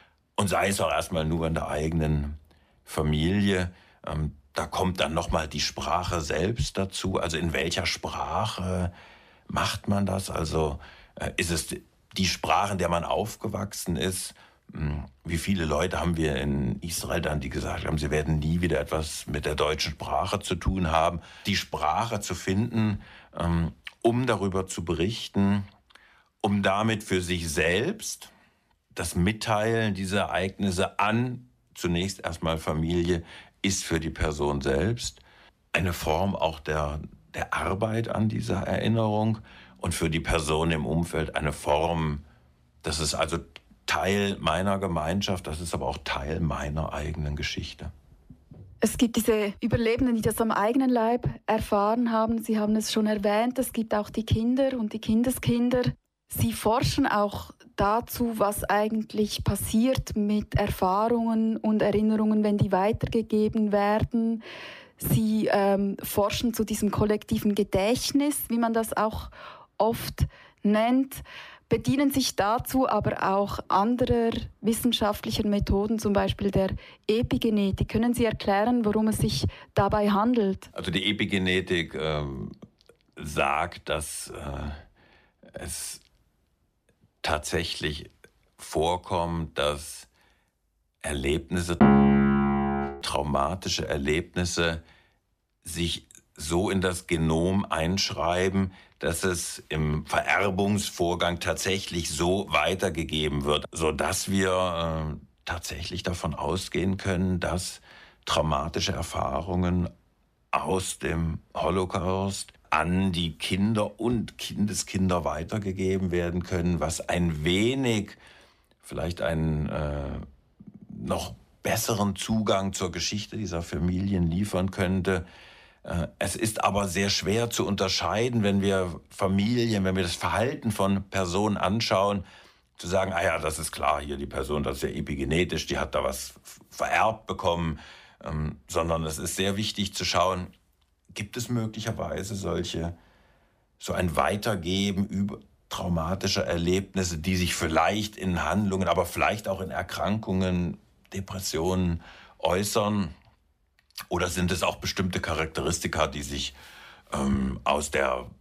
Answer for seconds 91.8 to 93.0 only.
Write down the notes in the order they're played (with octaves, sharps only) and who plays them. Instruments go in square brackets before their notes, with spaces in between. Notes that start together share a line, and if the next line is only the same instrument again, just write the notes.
[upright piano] C#2